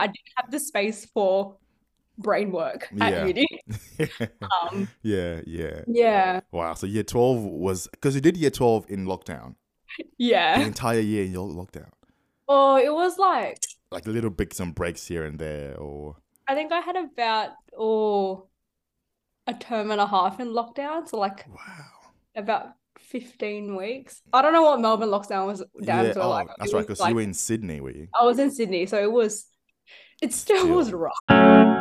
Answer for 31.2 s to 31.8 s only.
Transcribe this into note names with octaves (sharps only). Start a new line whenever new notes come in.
F#3 A3 C#4